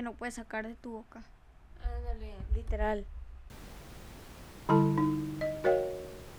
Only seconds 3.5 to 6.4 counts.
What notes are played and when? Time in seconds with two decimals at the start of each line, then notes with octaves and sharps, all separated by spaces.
4.69 D3 G3 E4 A4 A5
4.98 D#4
5.41 D#5
5.64 F#4 A#4 C#5 D#5 F5 G5